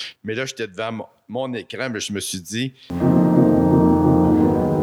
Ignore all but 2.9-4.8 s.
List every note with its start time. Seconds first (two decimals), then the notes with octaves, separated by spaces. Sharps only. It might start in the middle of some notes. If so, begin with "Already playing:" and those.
Already playing: F2
3.00 C3 F3 A#3 D#4
3.16 F2
3.35 C3 F3 A#3 D#4
3.52 F2
3.69 C3 F3 A#3 D#4
3.86 F2
4.04 C3 F3 A#3 D#4
4.22 G#2
4.39 D#3 F#3 B3
4.56 G#2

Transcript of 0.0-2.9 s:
Mais là, j'étais devant mon, mon écran, mais je me suis dit,